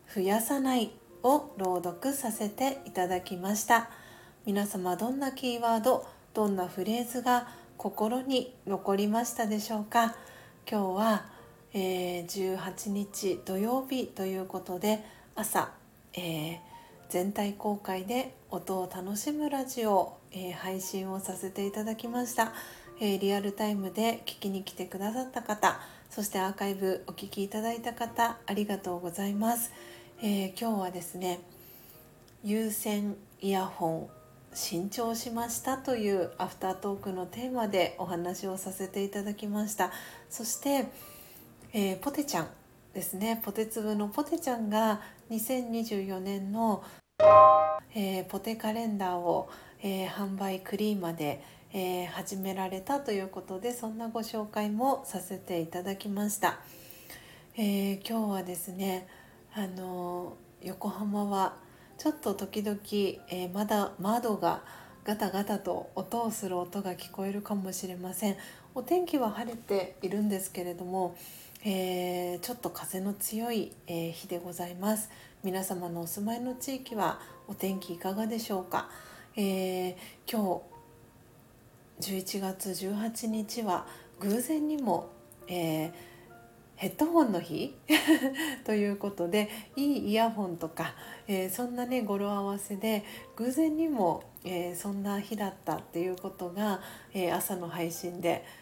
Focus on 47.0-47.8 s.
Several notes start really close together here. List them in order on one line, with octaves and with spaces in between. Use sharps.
D#5 C6 G5 D#6